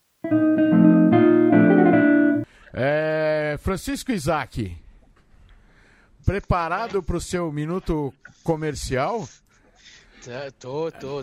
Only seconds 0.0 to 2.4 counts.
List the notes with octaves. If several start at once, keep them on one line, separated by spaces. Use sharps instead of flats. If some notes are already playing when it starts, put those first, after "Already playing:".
E4
A#2 D#4
D#4
F3 A3 C4
D#4
A#2 D#4 F4
F3 A3 C4 D4 E4
G4
F#4
F4
A#2 D4 E4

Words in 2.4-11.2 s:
É, Francisco Isaac, preparado para o seu minuto comercial? Estou, estou.